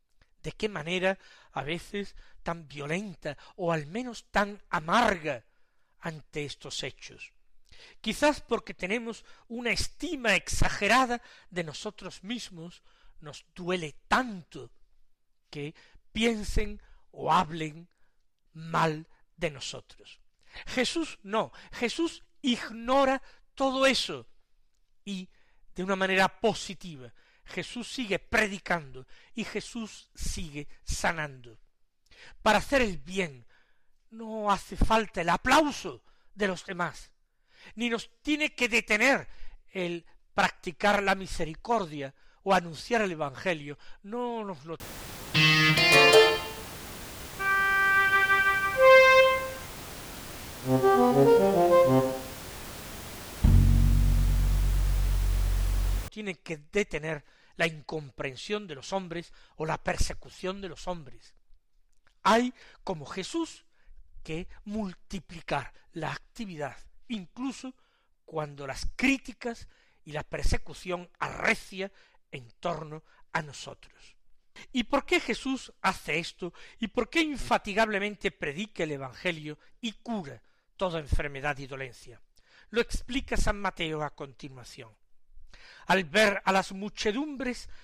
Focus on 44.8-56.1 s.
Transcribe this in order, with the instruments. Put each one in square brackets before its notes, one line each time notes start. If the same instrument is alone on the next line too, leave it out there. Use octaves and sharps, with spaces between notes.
[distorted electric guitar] D#3
[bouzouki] E3 [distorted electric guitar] F4
[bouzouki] D3 F3 C#4
A4 D#5 G5
[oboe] G4
[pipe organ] C5
[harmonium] C3
G4
B3
C#3
A#4
G3
F3
C5
C3
[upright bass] F#1 D3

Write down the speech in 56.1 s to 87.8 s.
tiene que detener la incomprensión de los hombres o la persecución de los hombres. Hay, como Jesús, que multiplicar la actividad, incluso cuando las críticas y la persecución arrecia en torno a nosotros. ¿Y por qué Jesús hace esto? ¿Y por qué infatigablemente predica el Evangelio y cura toda enfermedad y dolencia? Lo explica San Mateo a continuación. Al ver a las muchedumbres